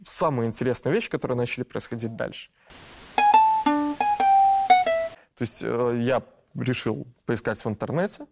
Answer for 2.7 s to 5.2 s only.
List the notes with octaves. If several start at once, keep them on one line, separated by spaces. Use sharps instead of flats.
G#5
A5
D4
G#5
G5
F#5
E5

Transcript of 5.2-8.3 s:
То есть э, я решил поискать в интернете.